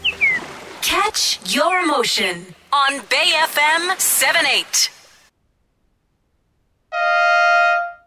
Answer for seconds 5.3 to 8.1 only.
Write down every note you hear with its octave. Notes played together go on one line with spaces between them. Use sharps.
D#5 F5